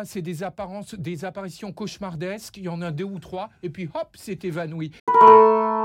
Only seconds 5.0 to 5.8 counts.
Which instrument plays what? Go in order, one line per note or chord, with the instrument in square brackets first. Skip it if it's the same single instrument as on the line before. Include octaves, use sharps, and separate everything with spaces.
[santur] B4
A#4
A3
A4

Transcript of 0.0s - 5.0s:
C'est des apparences, des apparitions cauchemardesques. Il y en a deux ou trois, et puis hop, c'est évanoui.